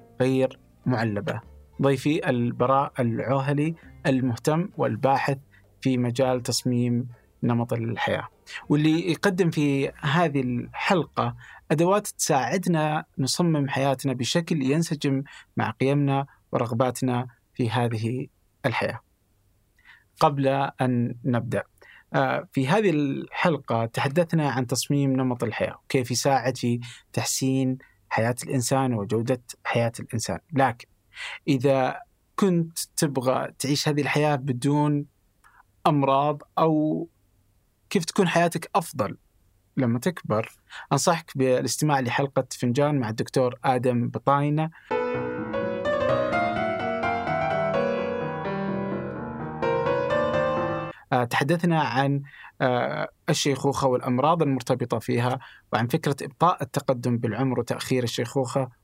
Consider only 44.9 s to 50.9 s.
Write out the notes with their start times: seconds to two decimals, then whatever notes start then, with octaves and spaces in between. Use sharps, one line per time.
44.91 B3 A4 B4
45.14 B1
45.38 A2
45.53 B4 C#5
45.62 F#3
45.85 B3 D5
45.93 C#5
46.00 C5 D5
46.09 B1 C#5 D#5
46.32 A2 D#5 F5
46.56 F#3 E5 F#5
46.79 A#3 E5 F#5
47.03 F#2 F5 G5
47.27 D#3 E5 F#5
47.41 G5
47.50 G3 E5 F#5
47.74 A#3 B4 C#5
47.97 F#2
48.21 D#3
48.45 G3
48.68 F1
48.92 F1
49.15 D#2
49.40 D#3
49.62 F1 A#4 C5
49.86 F1 B4 C#5
50.10 D#2 C5 D5
50.33 D#3 C5 D5
50.57 A1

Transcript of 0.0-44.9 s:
غير معلبة. ضيفي البراء العوهلي المهتم والباحث في مجال تصميم نمط الحياة. واللي يقدم في هذه الحلقة أدوات تساعدنا نصمم حياتنا بشكل ينسجم مع قيمنا ورغباتنا في هذه الحياة. قبل أن نبدأ آه، في هذه الحلقة تحدثنا عن تصميم نمط الحياة وكيف يساعد في تحسين حياة الإنسان وجودة حياة الإنسان. لكن إذا كنت تبغى تعيش هذه الحياة بدون أمراض أو كيف تكون حياتك أفضل لما تكبر؟ أنصحك بالاستماع لحلقة فنجان مع الدكتور آدم بطاينة.